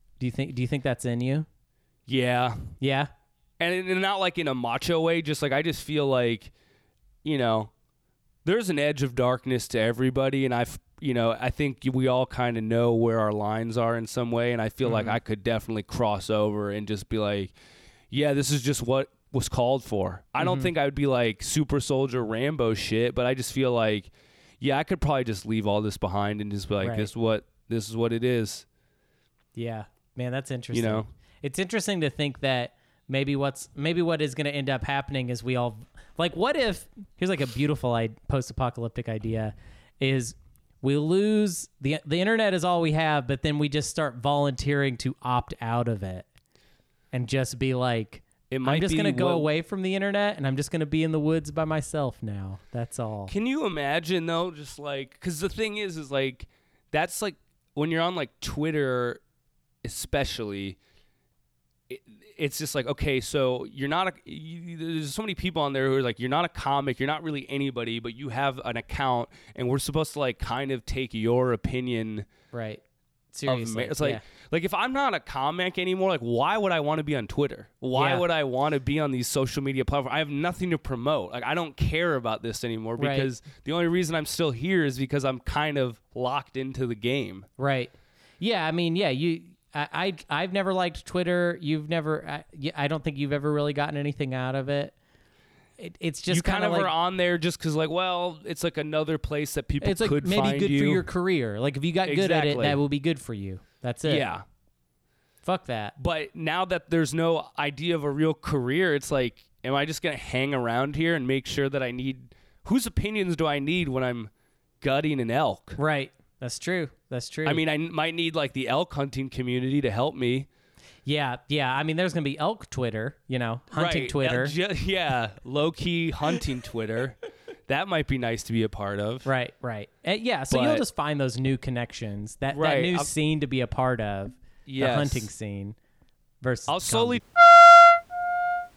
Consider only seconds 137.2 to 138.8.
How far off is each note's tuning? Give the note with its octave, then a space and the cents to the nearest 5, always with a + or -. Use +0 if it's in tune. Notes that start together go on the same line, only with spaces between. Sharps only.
F5 -30
F5 +25